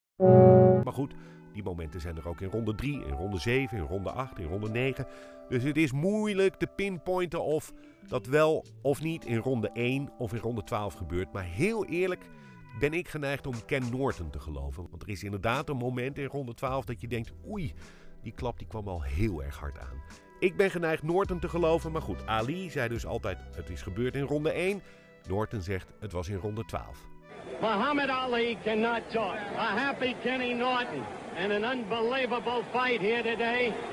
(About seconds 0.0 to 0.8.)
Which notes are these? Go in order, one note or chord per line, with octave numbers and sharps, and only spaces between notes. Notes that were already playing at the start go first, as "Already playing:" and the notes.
G2 B2 F#3 G#3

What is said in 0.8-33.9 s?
Maar goed, die momenten zijn er ook in ronde 3, in ronde 7, in ronde 8, in ronde 9. Dus het is moeilijk te pinpointen of dat wel of niet in ronde 1 of in ronde 12 gebeurt. Maar heel eerlijk ben ik geneigd om Ken Norton te geloven. Want er is inderdaad een moment in ronde 12 dat je denkt: oei, die klap die kwam al heel erg hard aan. Ik ben geneigd Norton te geloven, maar goed, Ali zei dus altijd het is gebeurd in ronde 1. Norton zegt het was in ronde 12. Muhammad Ali cannot talk. A happy Kenny Norton. And an unbelievable fight here today.